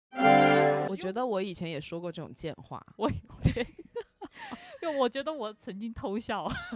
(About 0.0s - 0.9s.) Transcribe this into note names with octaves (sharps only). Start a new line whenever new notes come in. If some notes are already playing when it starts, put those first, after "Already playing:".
D3 G3 C4 F5 G5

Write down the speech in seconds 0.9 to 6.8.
我觉得我以前也说过这种贱话，我对，因为我觉得我曾经偷笑，